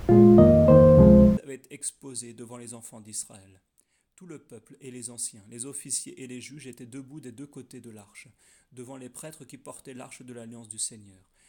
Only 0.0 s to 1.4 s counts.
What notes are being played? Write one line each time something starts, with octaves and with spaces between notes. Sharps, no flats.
A#2 G#3 F4
F2 D#3 A#3 D#5
F2 D#3 A#3 C5
C#2 C3 F3 G#3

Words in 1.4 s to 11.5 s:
avait exposé devant les enfants d'Israël. Tout le peuple et les anciens, les officiers et les juges étaient debout des deux côtés de l'arche, devant les prêtres qui portaient l'arche de l'alliance du Seigneur.